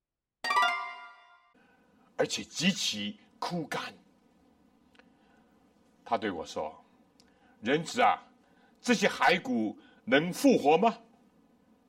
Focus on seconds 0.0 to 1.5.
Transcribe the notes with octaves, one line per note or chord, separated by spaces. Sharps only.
A#5
D6
B5
F5
C6